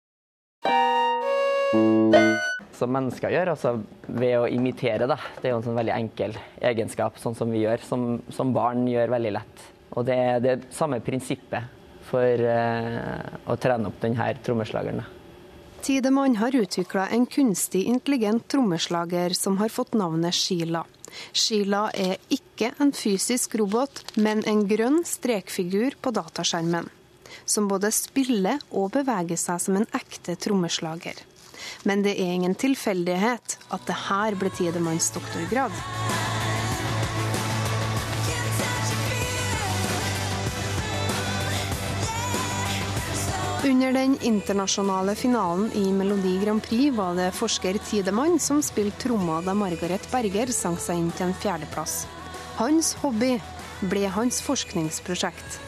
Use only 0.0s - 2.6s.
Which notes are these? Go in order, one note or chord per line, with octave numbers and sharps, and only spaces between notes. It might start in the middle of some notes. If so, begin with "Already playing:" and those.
B3 G5 A#5
C#5
A2
D#5 F5 F#6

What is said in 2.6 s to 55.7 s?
som mennesker gjør, altså ved å imitere. Da. Det er jo en sånn veldig enkel egenskap, sånn som vi gjør, som, som barn gjør veldig lett. Og det er det samme prinsippet for uh, å trene opp denne trommeslageren. Tidemann har utvikla en kunstig intelligent trommeslager som har fått navnet Sheila. Sheila er ikke en fysisk robot, men en grønn strekfigur på dataskjermen. Som både spiller og beveger seg som en ekte trommeslager. Men det er ingen tilfeldighet at det her ble Tidemanns doktorgrad. Under den internasjonale finalen i Melodi Grand Prix var det forsker Tidemann som spilte tromma da Margaret Berger sang seg inn til en fjerdeplass. Hans hobby ble hans forskningsprosjekt.